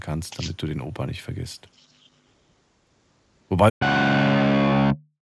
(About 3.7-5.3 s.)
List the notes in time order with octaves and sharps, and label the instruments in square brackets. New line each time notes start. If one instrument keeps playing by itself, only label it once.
[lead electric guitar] C#2 F#5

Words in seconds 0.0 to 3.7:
kannst, damit du den Opa nicht vergisst. Wobei